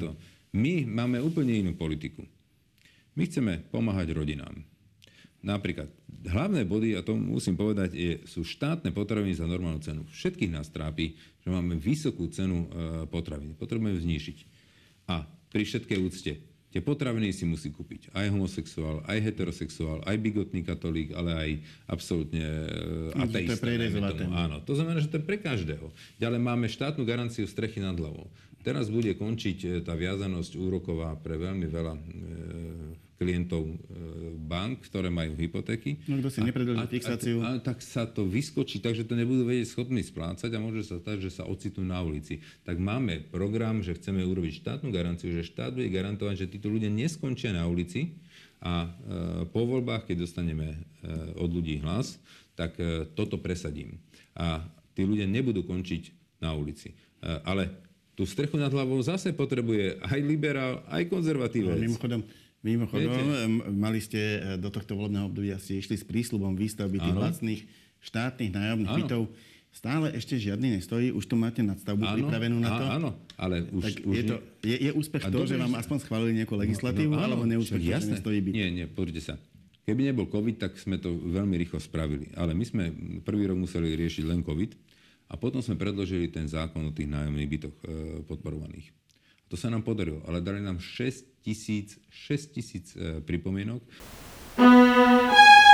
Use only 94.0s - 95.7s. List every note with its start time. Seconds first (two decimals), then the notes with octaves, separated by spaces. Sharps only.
94.59 B3
95.32 G#5